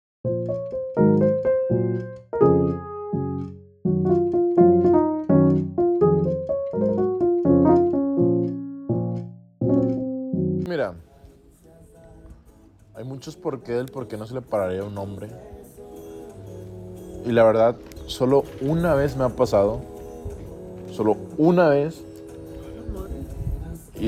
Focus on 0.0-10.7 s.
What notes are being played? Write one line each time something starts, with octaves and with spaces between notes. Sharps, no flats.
A#2 F3 C5
C#5
C5
G#2 D#3 F#3 A#4
C5
C5
A#2 F#3
A#4
F2 C#3 F3 G#4
F#2 C#3 F#3
F#2 D#3 F#3 F#4
F#4
F4
F4
F#2 F3 F4
F4
D#4
F#2 D#3 F#3 C#4
F4
F2 D#3 F#3 G#4
C5
C#5
G#2 F#3 A#4
C5
A#4
F#4
F4
F2 C#3 F3 C#4
D#4
F4
C#4
A#2 F3
A#2 F3
A#2 F#3 C4
C#4
C4
C4
F#2 D#3 F#3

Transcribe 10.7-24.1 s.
mira, hay muchos por qué del por qué no se le pararía a un hombre. Y la verdad, solo una vez me ha pasado. Solo una vez. Y